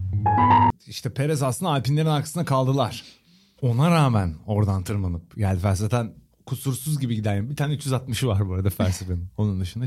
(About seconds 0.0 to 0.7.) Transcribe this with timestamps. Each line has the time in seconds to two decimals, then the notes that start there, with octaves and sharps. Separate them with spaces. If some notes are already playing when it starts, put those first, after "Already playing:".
Already playing: F#2
0.13 G#2
0.26 G#5
0.38 B3 B5
0.50 A#5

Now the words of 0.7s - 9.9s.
işte Perez aslında Alpinlerin arkasında kaldılar. Ona rağmen oradan tırmanıp geldi Verstappen kusursuz gibi giden bir tane 360'ı var bu arada Verstappen'in onun dışında.